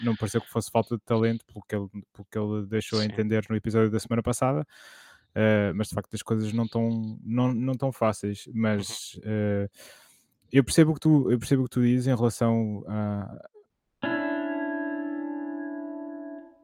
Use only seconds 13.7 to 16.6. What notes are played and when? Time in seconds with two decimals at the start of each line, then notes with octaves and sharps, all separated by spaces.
14.03 C#4 D4 E4